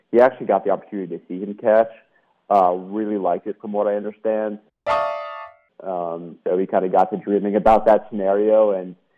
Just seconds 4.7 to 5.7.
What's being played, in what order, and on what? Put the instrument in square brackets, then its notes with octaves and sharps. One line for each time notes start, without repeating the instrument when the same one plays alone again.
[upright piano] D5 E5 F5 A5 C#6 D#6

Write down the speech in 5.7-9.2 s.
Um, so we kind of got to dreaming about that scenario, and